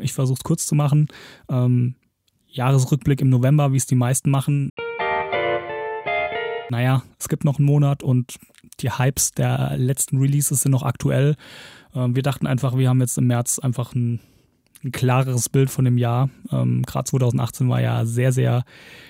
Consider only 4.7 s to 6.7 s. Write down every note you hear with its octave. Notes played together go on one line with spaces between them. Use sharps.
A#4
G4 A#4 D#5 F5 A5
F4 A4 B4 D5 F5
A4
G#4 D#5 F5
A4 A#4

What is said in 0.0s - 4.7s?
Ich versuche es kurz zu machen. Ähm, Jahresrückblick im November, wie es die meisten machen.